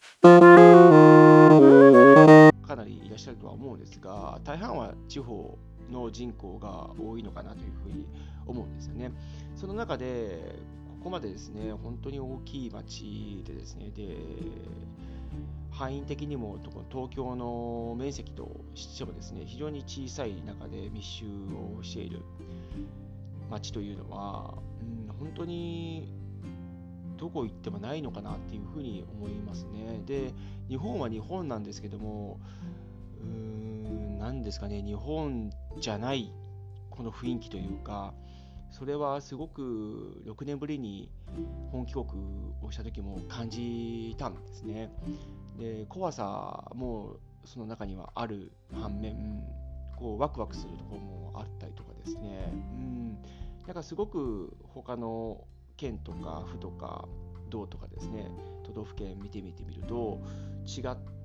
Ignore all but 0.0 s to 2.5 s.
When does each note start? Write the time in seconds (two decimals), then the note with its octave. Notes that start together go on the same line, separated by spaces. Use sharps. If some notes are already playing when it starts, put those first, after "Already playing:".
0.23 F3 F4
0.41 F3 F4
0.57 F3 G#4
0.74 F#4
0.91 D#3 F4
1.49 D#3
1.59 C#3 D#4
1.71 B4
1.81 C#5
1.93 B2 C#5
2.04 C#3
2.16 D#3
2.27 D#3 D#5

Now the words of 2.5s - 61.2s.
かなりいらっしゃるとは思うんですが、大半は地方の人口が多いのかなというふうに思うんですよね。その中で、ここまでですね、本当に大きい町でですね、で、範囲的にも東京の面積としてもですね、非常に小さい中で密集をしている町というのは、うん、本当にどこ行ってもないのかなっていうふうに思いますね。で、日本は日本なんですけども、うーん、何ですかね、日本じゃないこの雰囲気というか、それはすごく6年ぶりに 本帰国をした時も感じたんですね。で、怖さもその中にはある反面、こうワクワクするところもあったりとかですね。うん。なんかすごく他の県とか府とか道とかですね都道府県見てみてみると違っ